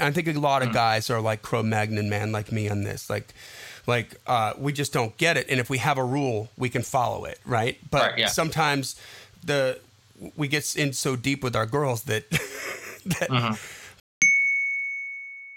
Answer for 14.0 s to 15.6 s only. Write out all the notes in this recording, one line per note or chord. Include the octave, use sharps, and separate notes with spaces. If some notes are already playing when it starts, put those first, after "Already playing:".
C#7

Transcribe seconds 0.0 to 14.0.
I think a lot Mm. of guys are like Cro-Magnon man like me on this, like like uh, we just don't get it. And if we have a rule, we can follow it, right? But Right, yeah. sometimes the we get in so deep with our girls that that Mm-hmm.